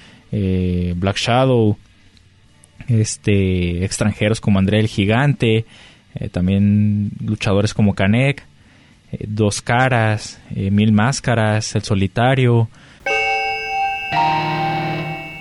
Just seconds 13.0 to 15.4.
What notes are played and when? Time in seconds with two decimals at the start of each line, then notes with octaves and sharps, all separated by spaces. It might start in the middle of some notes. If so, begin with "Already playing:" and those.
13.06 A4 C#5 G5 C#7 E7 F7
14.12 D#3 F3 F5 A#5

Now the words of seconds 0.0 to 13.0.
eh, Black Shadow, este, extranjeros como André el Gigante, eh, también luchadores como Kanek, eh, Dos Caras, Mil Máscaras, El Solitario,